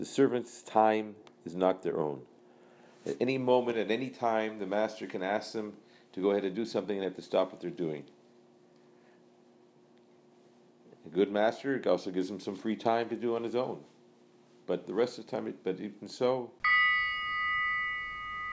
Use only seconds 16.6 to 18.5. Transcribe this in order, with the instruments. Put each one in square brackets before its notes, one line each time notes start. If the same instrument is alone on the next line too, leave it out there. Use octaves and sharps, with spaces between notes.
[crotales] D#6 B6 C#7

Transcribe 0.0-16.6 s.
servant's time is not their own. At any moment, at any time, the master can ask them to go ahead and do something and have to stop what they're doing. A good master also gives him some free time to do on his own. But the rest of the time, but even so,